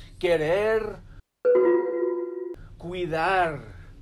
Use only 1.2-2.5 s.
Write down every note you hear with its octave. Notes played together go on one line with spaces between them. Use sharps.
B4
F#4
F4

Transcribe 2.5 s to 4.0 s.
cuidar